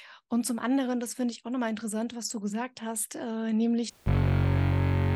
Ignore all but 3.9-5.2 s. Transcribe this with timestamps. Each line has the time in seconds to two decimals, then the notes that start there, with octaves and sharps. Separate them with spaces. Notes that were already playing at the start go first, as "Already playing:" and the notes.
4.07 F#1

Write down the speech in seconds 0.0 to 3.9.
Und zum anderen, das finde ich auch nochmal interessant, was du gesagt hast, äh, nämlich,